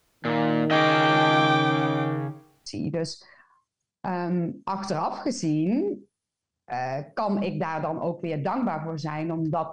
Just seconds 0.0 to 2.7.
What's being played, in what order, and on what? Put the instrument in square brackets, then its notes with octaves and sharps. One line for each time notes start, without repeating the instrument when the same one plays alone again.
[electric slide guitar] A#2 [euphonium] D#3
[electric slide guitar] C#3 C#4 D#5 [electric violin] G5 D6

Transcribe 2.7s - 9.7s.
zie. Dus um, achteraf gezien uh, kan ik daar dan ook weer dankbaar voor zijn, omdat